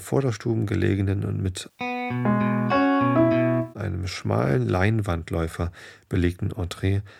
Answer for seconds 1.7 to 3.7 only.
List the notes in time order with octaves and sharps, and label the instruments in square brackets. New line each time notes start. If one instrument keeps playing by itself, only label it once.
[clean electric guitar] B3
B2
[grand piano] G#3
[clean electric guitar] B2
[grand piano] C#4 [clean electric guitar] F#4
[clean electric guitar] B2
[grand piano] E4
[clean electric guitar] B2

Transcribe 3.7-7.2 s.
einem schmalen Leinwandläufer belegten Entree